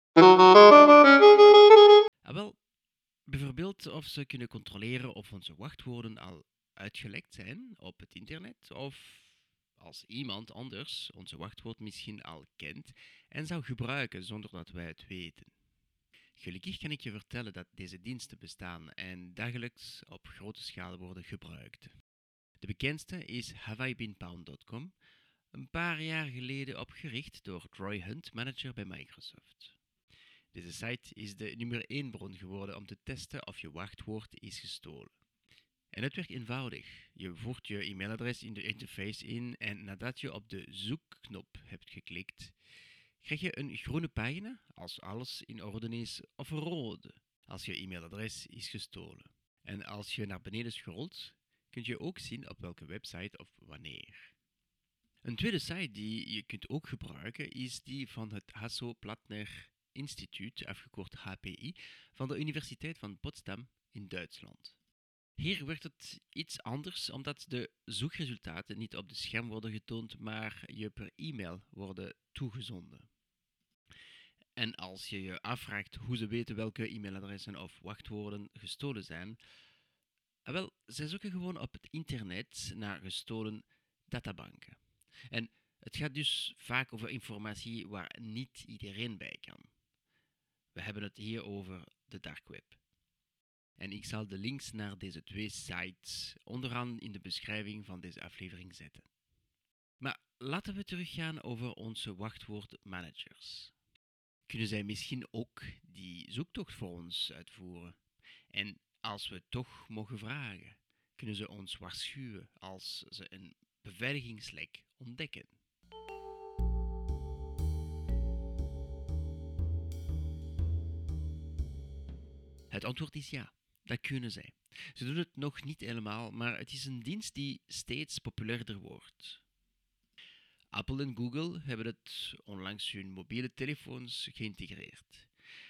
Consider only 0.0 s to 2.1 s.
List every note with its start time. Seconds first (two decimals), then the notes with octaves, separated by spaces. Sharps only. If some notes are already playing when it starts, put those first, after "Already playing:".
0.17 E3
0.21 F#3
0.38 F#3
0.55 G#3
0.71 D4
0.88 D4
1.04 C#4
1.21 G#4
1.38 G#4
1.54 G#4
1.70 A4
1.76 G#4
1.88 G#4